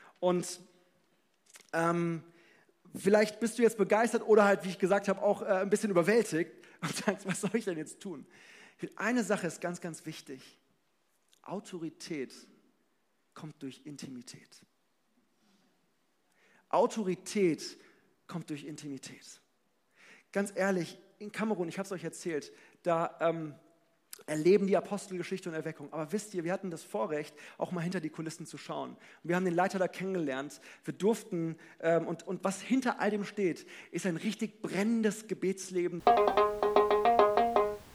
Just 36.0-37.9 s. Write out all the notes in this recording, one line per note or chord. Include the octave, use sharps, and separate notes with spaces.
A#3
G#3
G3
G#3
G#3
G#3
G#3
A#3
G#3
A#3
G#3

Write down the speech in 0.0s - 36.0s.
Und ähm, vielleicht bist du jetzt begeistert oder halt, wie ich gesagt habe, auch äh, ein bisschen überwältigt und sagst, was soll ich denn jetzt tun? Eine Sache ist ganz, ganz wichtig. Autorität kommt durch Intimität. Autorität kommt durch Intimität. Ganz ehrlich, in Kamerun, ich habe es euch erzählt, da ähm, erleben die Apostelgeschichte und Erweckung. Aber wisst ihr, wir hatten das Vorrecht, auch mal hinter die Kulissen zu schauen. wir haben den Leiter da kennengelernt. Wir durften, ähm, und, und was hinter all dem steht, ist ein richtig brennendes Gebetsleben